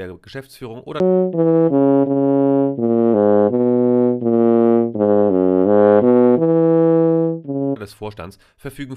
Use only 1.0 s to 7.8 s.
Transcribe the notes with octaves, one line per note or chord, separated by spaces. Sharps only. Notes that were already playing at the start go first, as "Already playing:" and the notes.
Already playing: F#3
E3
C#3
C#3
A#2
G#2
B2
A#2
G#2
F#2
G#2
B2
E3
C#3